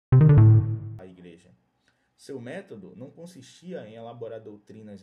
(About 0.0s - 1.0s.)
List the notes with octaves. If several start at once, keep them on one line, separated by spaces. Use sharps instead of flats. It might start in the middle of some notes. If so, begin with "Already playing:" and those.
C3
D#3
D3
A2